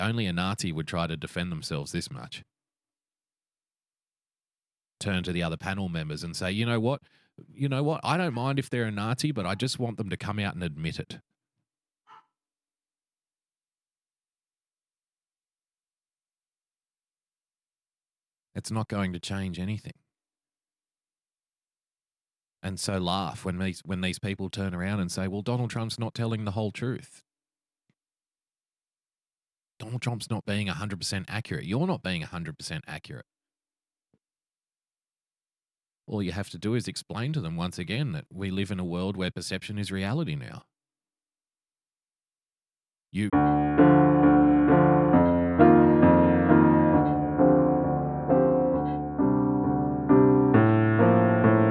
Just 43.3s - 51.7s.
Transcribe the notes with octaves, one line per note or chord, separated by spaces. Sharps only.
D2
D3 F3
D2
D3 F3
F2
D#3 A#3 F4
F2
D#3 A#3 F4
D2
D3 F3 C4 G4
D2
D3 F3 C4 G4
D2
C3 G3 D4
D2
C3 G3 D4
A2
F3 A#3
A2